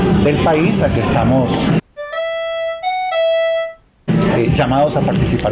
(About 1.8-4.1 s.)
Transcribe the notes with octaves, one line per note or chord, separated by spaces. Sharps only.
D5
E5
F#5
E5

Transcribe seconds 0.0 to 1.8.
del país, a que estamos